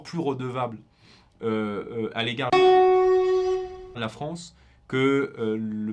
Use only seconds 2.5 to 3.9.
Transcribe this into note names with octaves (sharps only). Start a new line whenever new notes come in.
F#4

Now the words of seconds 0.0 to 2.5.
plus redevable à l'égard